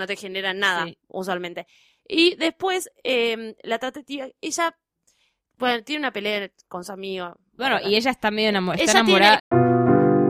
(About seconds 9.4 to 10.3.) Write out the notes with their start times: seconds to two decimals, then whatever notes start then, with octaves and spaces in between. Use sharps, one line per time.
9.51 B2 B3 F4
9.86 D3 G3 B3 F4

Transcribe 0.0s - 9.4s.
no te generan nada, Sí. usualmente. Y después, eh, la tratativa, ella, bueno, tiene una pelea con su amigo. Bueno, y ella está medio enamorada. Está Ella tiene- enamorada.